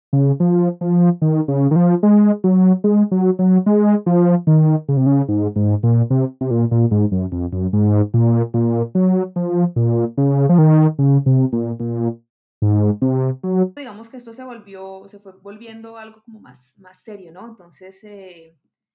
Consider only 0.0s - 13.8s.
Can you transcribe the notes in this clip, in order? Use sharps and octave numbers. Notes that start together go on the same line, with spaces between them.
C#3
F3
F3
D#3
C#3
D#3
F3
G#3
F#3
G#3
F#3
F#3
G#3
F3
D#3
C#3
C3
C#3
G#2
G#2
A#2
C3
C3
A#2
A#2
G#2
F#2
F2
F#2
G#2
A#2
A#2
F#3
F3
A#2
C#3
F3
D#3
C#3
C3
A#2
A#2
G#2
C3
F#3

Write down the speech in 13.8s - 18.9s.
digamos que esto se volvió, se fue volviendo algo como más, más serio, ¿no? Entonces, eh,